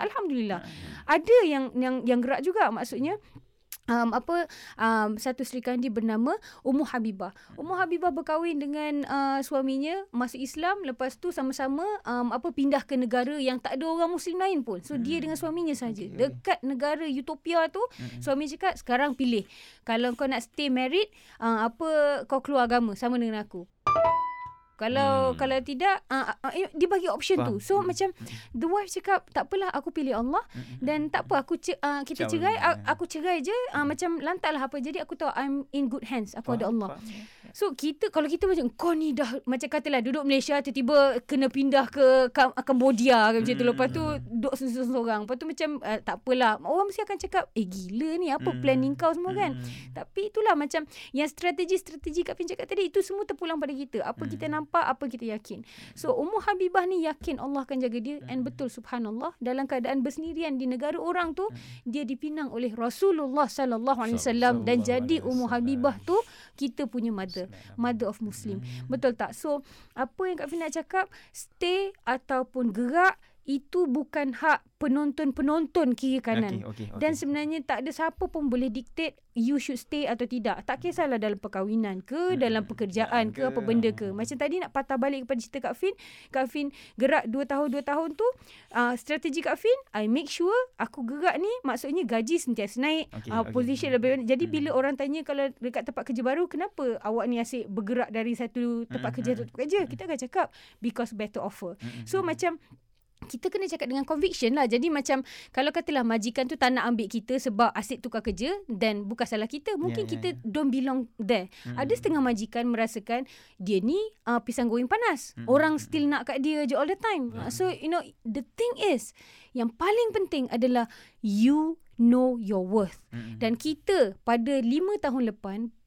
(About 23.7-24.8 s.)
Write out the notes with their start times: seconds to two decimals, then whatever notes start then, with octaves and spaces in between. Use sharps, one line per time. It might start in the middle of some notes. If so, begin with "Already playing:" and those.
23.87 D6
23.96 E5
24.04 B5